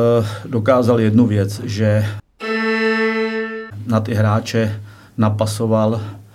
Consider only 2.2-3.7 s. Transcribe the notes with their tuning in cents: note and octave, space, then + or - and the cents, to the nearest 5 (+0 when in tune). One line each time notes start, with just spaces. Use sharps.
A3 +20 A4 +0